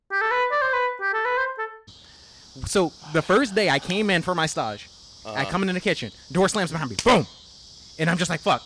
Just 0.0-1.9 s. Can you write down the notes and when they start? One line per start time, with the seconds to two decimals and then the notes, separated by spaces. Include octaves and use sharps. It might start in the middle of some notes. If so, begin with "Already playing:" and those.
0.12 G4
0.21 A4
0.31 B4
0.52 D5
0.62 C5
0.73 B4
1.01 G4
1.13 A4
1.25 B4
1.38 C5
1.58 A4